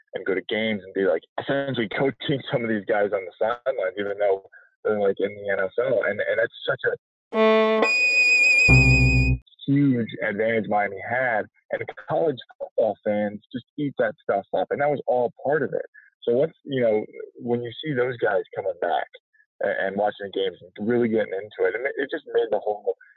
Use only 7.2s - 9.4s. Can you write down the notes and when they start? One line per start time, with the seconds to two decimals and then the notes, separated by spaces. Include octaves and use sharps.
7.35 A3
7.86 D#7
8.69 B1 C3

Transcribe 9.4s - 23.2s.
huge advantage Miami had, and college football fans just eat that stuff up, and that was all part of it. So once you know, when you see those guys coming back and watching the games and really getting into it, and it just made the whole